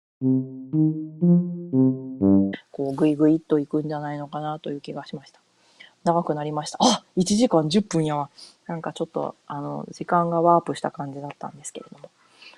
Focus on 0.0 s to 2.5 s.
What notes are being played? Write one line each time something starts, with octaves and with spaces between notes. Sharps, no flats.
C3
D#3
F3
C3
G2